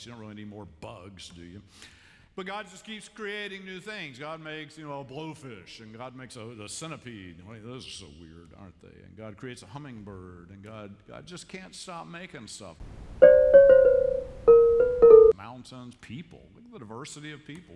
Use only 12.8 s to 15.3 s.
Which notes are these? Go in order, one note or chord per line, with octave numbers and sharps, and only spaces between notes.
C5 D5
C#5
C5
B4
A#4
B4
A#4
A4